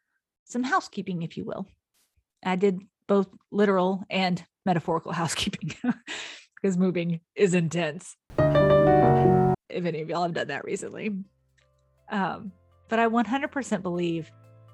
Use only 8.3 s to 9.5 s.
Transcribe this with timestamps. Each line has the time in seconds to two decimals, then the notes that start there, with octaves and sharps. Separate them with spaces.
8.38 D2 D#5
8.55 D5
8.60 G3
8.70 D5
8.81 D#3
8.87 F#4
9.03 F#1
9.25 F#3